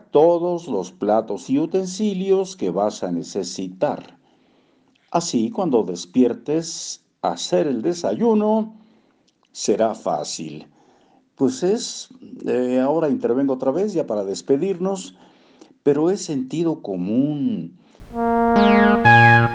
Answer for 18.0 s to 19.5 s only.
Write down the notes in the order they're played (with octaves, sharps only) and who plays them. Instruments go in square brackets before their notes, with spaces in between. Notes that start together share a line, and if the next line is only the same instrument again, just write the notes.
[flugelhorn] A#3
[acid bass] G#3
[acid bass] A#2 [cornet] G#5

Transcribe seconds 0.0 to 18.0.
todos los platos y utensilios que vas a necesitar. Así, cuando despiertes a hacer el desayuno, será fácil. pues es, eh, ahora intervengo otra vez ya para despedirnos, pero es sentido común.